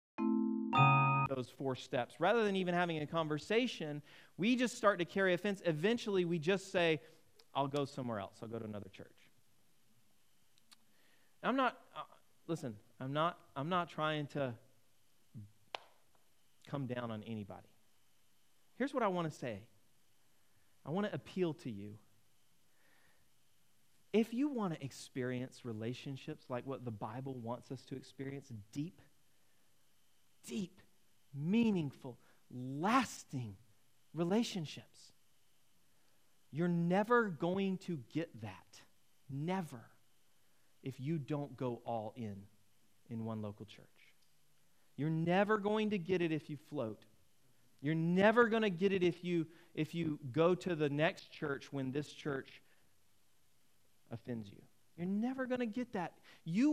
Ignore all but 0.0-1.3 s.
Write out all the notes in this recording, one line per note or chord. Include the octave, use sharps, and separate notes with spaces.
A3 C4 E4
C#3 F#5 G5 A#5 D#6 D#7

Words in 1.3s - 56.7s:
those four steps, rather than even having a conversation, we just start to carry offense. Eventually, we just say, I'll go somewhere else, I'll go to another church. I'm not, uh, listen, I'm not, I'm not trying to come down on anybody. Here's what I want to say I want to appeal to you. If you want to experience relationships like what the Bible wants us to experience, deep, deep, meaningful, lasting relationships, you're never going to get that. Never. If you don't go all in in one local church. You're never going to get it if you float. You're never going to get it if you if you go to the next church when this church offends you. You're never going to get that. You